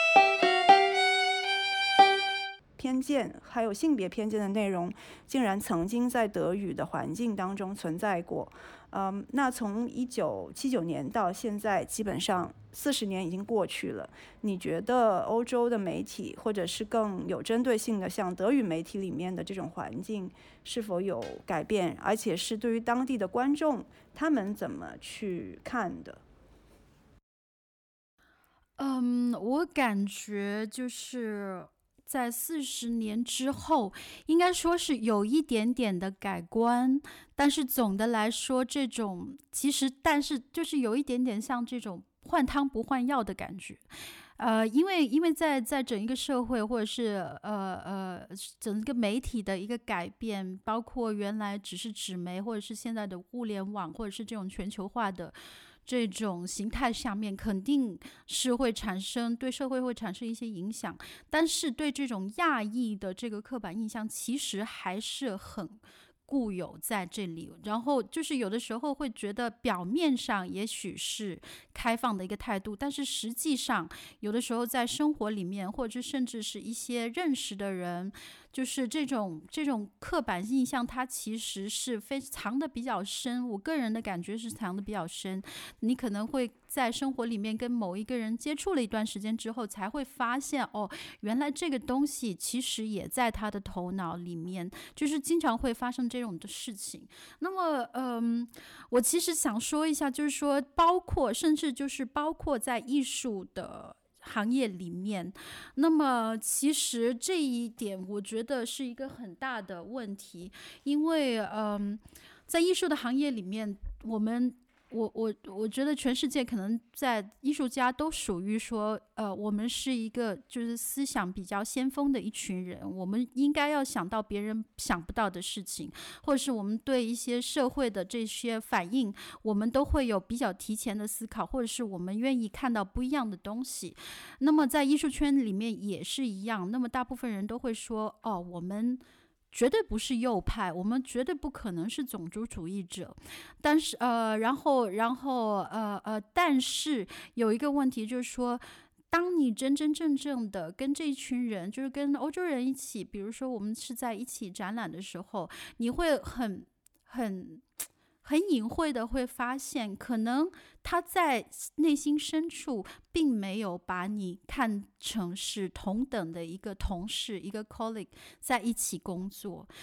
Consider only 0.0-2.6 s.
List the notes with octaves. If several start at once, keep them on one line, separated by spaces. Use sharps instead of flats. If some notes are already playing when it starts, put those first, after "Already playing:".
Already playing: E5
G4
F#4 F5
G4
F#5
G5
G4